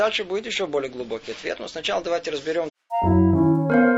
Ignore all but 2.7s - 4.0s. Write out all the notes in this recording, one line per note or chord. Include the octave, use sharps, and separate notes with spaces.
F5 A#5
F#2 F#3 E4
D#3 C#4 E4
C#5
B3 A#4 C5 F5